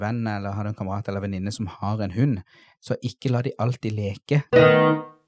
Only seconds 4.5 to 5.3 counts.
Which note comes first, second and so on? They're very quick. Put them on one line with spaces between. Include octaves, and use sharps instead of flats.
B3 D#4 D#3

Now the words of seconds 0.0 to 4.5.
venn eller har du en kamerat eller venninne som har en hund, så ikke la de alltid leke.